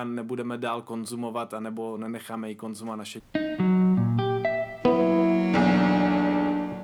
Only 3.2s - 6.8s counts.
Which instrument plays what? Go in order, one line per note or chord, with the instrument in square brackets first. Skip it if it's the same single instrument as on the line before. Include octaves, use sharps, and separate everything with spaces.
[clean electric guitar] D#4
F#3
A#2
G4
E5
[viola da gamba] F#3 A#3 [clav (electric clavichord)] B3 [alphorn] E4
[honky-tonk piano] B1 E2 [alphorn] D4